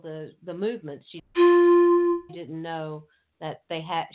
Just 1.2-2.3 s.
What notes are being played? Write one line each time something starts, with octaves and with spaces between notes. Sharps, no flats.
F4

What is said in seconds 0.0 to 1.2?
the the movement. She